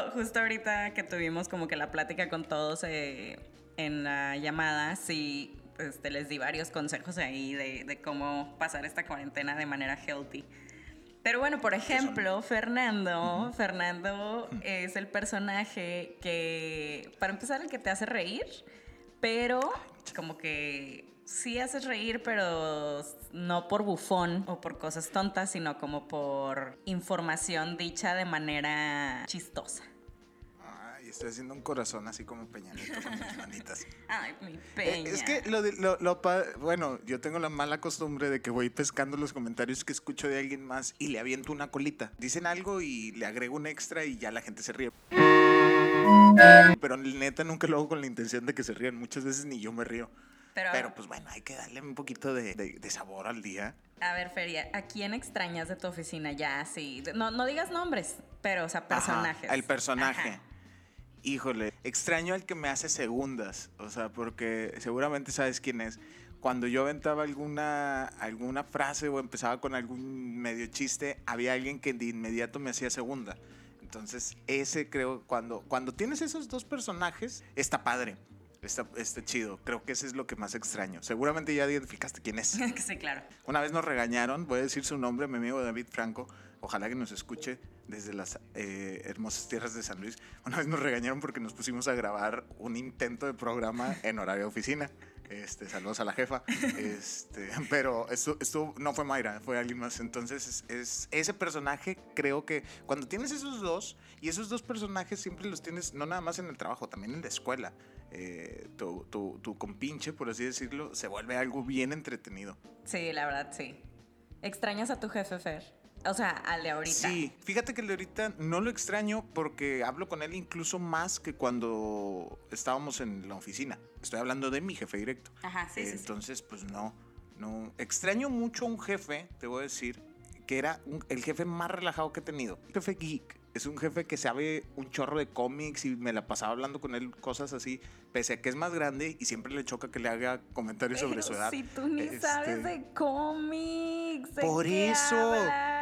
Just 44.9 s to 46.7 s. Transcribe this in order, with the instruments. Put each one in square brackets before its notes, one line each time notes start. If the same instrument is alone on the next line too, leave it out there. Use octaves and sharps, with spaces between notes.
[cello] D#3 F#4
[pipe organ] G#3 [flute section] B5
[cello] F3 E4 [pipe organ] D5 F5 [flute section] F#6 G#6